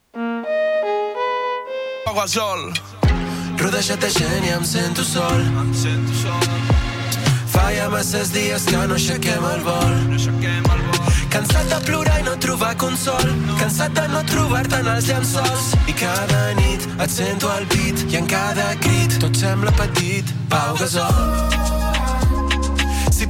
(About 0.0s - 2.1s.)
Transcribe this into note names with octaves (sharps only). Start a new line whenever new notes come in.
A#3
D#5
G#4
B4
C5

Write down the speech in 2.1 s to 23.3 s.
a Guasol. Rodejat de gent i em sento sol. Em sento sol. Fa ja masses dies que no aixequem el vol. No aixequem el vol. Cansat de plorar i no trobar consol. Cansat de no trobar-te en els llençols. I cada nit et sento al pit i en cada crit tot sembla petit. Pau Gasol. Si